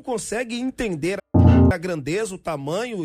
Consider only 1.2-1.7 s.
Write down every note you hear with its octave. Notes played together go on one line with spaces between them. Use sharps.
F2 A#2
F2 A#2
C3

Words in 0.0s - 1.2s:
consegue entender